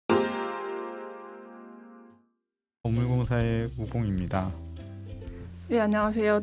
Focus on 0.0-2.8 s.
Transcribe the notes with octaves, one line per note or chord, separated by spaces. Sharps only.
G#3 A#3 C4 F4 G4 A#4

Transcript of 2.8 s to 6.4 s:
우물공사의 우공입니다. 네, 안녕하세요.